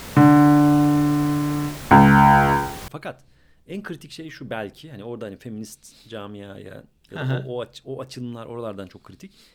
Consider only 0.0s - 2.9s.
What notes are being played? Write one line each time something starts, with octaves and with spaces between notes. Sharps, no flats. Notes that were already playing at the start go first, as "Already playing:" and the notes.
D3
C#2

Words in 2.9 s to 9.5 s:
Fakat en kritik şey şu belki hani orada hani feminist camiaya ya da o, o, aç- o açılımlar oralardan çok kritik.